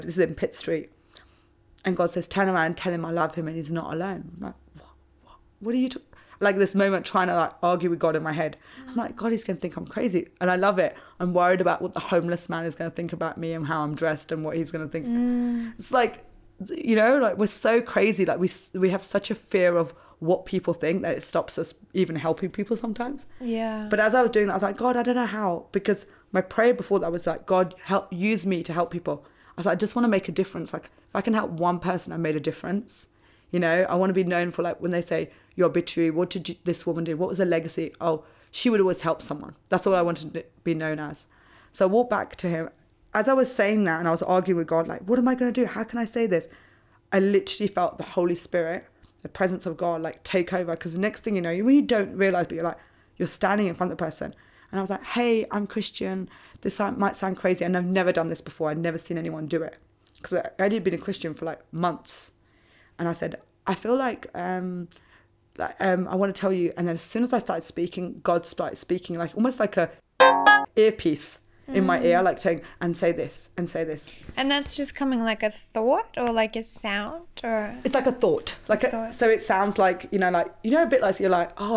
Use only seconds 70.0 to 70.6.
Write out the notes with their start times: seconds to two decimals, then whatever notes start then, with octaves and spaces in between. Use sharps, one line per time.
70.20 C#3 F#3 C5
70.46 G#4